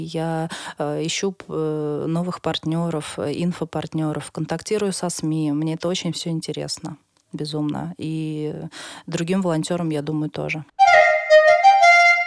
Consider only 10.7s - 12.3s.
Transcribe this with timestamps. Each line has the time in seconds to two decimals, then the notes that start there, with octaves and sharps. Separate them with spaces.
10.79 G5
10.86 F5
10.93 D#5
11.01 F5
11.30 D#5
11.47 F5
11.63 G5
11.81 F5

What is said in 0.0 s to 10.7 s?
я ищу новых партнеров, инфопартнеров, контактирую со СМИ. Мне это очень все интересно безумно. И другим волонтерам, я думаю, тоже.